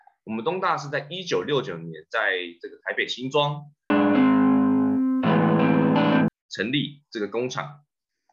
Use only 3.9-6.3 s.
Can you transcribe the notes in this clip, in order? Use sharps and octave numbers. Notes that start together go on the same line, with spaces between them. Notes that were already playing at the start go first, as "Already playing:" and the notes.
Already playing: G#2 G#3 D4
C4
A2 E3 G#3 B3 C4
C4
D4
C4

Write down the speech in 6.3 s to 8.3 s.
成立这个工厂，